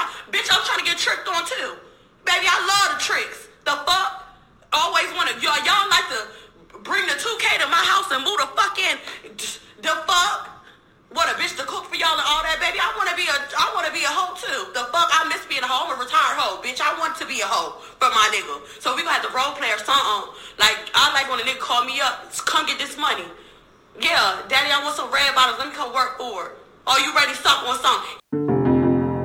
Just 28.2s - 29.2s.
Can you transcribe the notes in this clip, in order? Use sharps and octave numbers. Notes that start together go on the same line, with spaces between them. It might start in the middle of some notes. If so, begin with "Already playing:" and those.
D3
F1
F2
F2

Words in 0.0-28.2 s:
time. Bitch, I'm trying to get tricked on too. Baby, I love the tricks. The fuck? always want to y'all y'all like to bring the 2K to my house and move the fucking the fuck. What a bitch to cook for y'all and all that, baby. I want to be a, I want to be a hoe too. The fuck, I miss being a hoe. I'm a retired hoe, bitch. I want to be a hoe for my nigga. So we gonna have to role play or something. Like I like when a nigga call me up, come get this money. Yeah, daddy, I want some red bottles. Let me come work for it. Are you ready to suck on something?